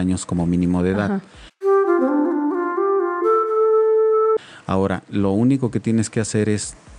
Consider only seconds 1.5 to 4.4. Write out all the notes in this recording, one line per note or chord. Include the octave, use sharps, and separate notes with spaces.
G4
F4
C4
D4
F4
D4
G4
F4
G4
F4
A4
A4